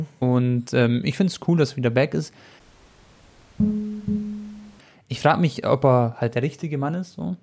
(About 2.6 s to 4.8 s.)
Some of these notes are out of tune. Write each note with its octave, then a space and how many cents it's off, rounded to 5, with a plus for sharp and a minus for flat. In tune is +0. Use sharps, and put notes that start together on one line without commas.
G#3 +30
G#3 +15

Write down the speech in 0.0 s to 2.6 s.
Und ähm, ich finde es cool, dass er wieder back ist.